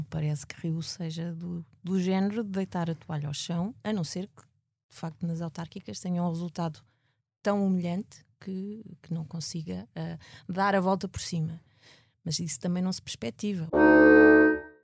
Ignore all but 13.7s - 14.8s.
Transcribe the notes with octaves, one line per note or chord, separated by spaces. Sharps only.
D2 D#4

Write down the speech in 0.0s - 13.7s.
me parece que Rio seja do, do género de deitar a toalha ao chão, a não ser que, de facto, nas autárquicas tenha um resultado tão humilhante que, que não consiga uh, dar a volta por cima. Mas isso também não se perspectiva.